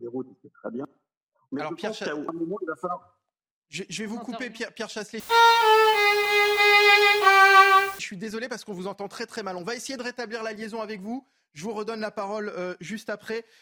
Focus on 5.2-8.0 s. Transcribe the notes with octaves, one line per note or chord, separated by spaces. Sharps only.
A#4
A4
G#4
G#4
G#4
G4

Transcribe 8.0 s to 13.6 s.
Je suis désolé parce qu'on vous entend très très mal. On va essayer de rétablir la liaison avec vous. Je vous redonne la parole euh, juste après.